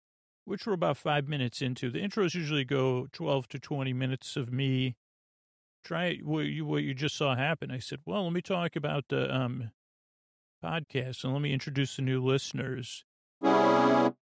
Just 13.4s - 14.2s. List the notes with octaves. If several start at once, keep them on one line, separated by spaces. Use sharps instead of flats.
C3 G3 B3 C#4 E4 G#4